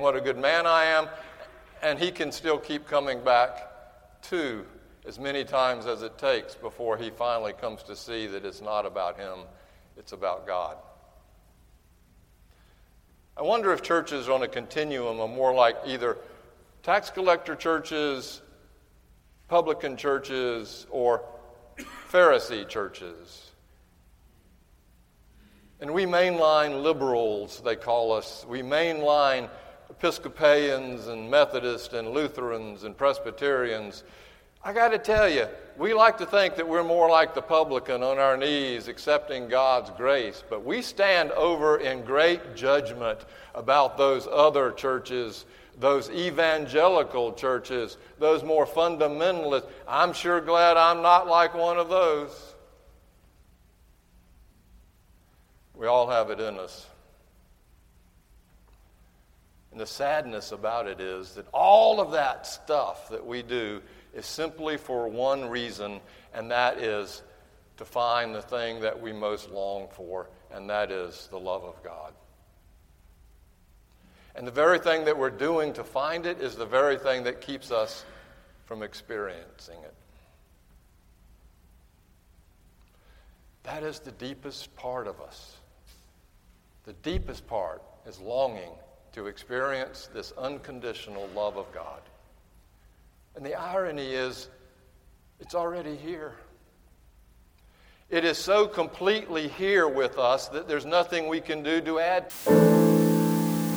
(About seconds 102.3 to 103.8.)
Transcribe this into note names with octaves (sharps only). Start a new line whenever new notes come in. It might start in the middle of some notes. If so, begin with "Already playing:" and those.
E3 A3 D4 A4 C5